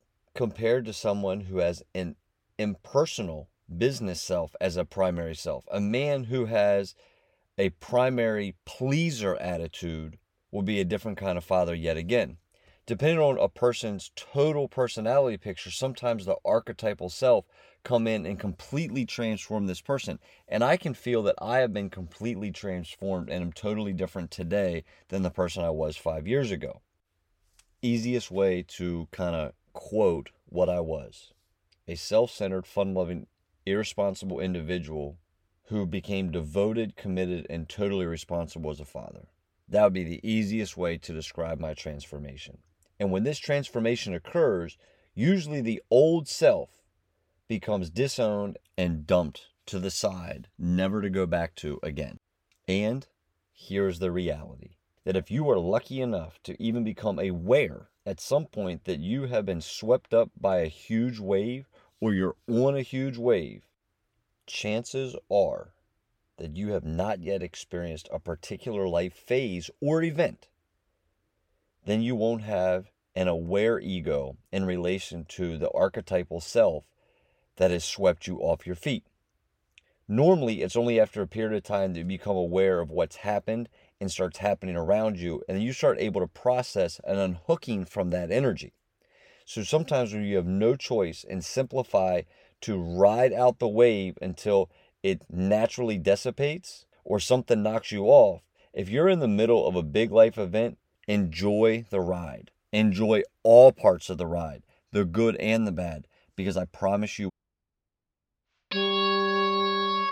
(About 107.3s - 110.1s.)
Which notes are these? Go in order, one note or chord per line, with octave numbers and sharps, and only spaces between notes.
G3 C#5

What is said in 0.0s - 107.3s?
compared to someone who has an impersonal business self as a primary self. A man who has a primary pleaser attitude will be a different kind of father yet again. Depending on a person's total personality picture, sometimes the archetypal self come in and completely transform this person. And I can feel that I have been completely transformed and am totally different today than the person I was five years ago. Easiest way to kind of quote what I was a self centered, fun loving, irresponsible individual who became devoted, committed, and totally responsible as a father. That would be the easiest way to describe my transformation. And when this transformation occurs, usually the old self becomes disowned and dumped to the side, never to go back to again. And here's the reality that if you are lucky enough to even become aware at some point that you have been swept up by a huge wave or you're on a huge wave, chances are that you have not yet experienced a particular life phase or event, then you won't have an aware ego in relation to the archetypal self that has swept you off your feet. Normally, it's only after a period of time that you become aware of what's happened and starts happening around you, and you start able to process and unhooking from that energy. So sometimes when you have no choice and simplify to ride out the wave until it naturally dissipates or something knocks you off, if you're in the middle of a big life event, enjoy the ride. Enjoy all parts of the ride, the good and the bad, because I promise you,